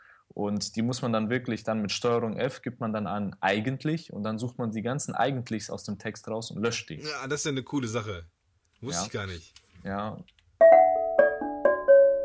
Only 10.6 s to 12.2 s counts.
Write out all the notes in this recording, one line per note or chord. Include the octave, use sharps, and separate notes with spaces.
E5
D4 F#5
A4
A4 D5
D4
F#4 D5
C#5